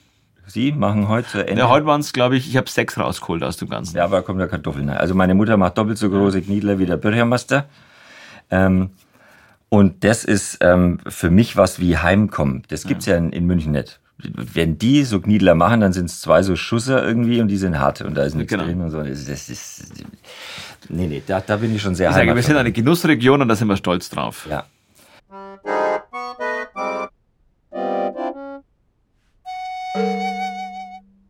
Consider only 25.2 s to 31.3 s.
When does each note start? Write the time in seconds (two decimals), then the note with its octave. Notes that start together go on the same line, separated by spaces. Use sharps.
25.30 G3
25.66 D3 F3 G3 G#3 D#4 G#4
26.14 B3 C#6
26.40 A3 B3 B4 D#5
26.76 F2 G3 G#3 C4 D6
27.74 G3 B3 C4 F4 D5 D#5
28.15 C4 D4 E4 F4 C5 D5
28.31 C#4
29.46 F#5
29.95 G3 A4 A#4